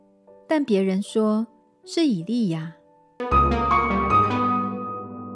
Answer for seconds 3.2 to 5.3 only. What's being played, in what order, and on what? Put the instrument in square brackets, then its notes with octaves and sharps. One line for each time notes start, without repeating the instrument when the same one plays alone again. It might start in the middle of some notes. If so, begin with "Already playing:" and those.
Already playing: [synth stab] B3
[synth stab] C#2 [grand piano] D#6
[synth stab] A#3
[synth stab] A#3 [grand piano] C#6
[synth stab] G3
[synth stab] G#2 [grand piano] D#6
[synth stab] B3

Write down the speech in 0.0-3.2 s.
但别人说是以利亚，